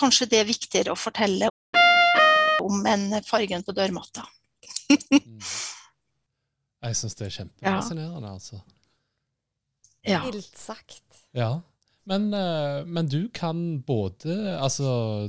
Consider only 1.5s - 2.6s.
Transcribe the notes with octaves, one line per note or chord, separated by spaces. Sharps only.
F5
D#5